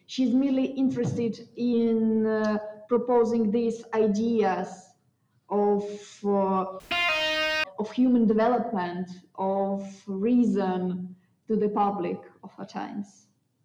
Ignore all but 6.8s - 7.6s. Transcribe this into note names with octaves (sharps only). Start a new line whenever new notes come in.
F4
D#4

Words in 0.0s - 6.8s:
She's merely interested in uh, proposing these ideas of uh,